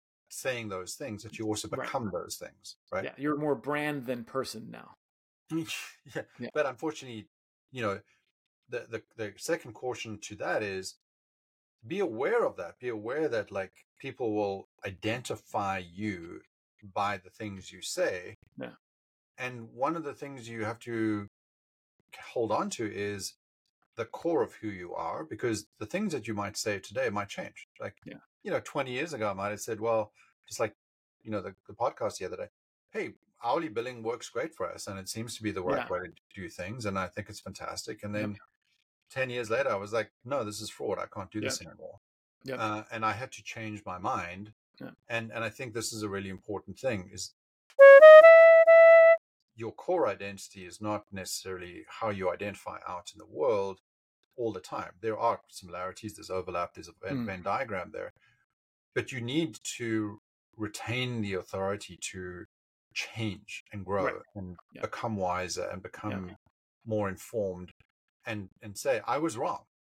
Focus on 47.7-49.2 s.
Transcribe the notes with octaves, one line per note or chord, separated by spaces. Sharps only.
C#5
D#5
E5
E5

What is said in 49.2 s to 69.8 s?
your core identity is not necessarily how you identify out in the world all the time. There are similarities, there's overlap, there's a Venn, Mm. Venn diagram there. But you need to retain the authority to change and grow Right. and become wiser and become more informed and and say, I was wrong.